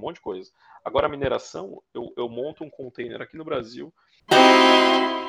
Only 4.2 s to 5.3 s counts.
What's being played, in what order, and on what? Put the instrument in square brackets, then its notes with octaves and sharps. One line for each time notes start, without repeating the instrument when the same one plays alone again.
[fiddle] C4 D#4 [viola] E4 C6 [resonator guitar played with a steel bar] F#4 G4 G5 [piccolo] D#5